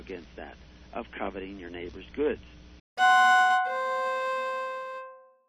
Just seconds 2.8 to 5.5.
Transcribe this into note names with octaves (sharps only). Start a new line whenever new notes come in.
F#5 C6
C5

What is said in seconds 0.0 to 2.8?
against that of coveting your neighbor's goods.